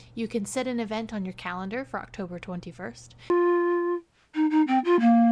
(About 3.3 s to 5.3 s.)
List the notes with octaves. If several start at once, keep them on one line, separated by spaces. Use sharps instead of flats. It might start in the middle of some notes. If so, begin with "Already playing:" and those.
Already playing: F4
D#4
D#4
C4
F4
A#3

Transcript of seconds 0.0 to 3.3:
You can set an event on your calendar for October 21st.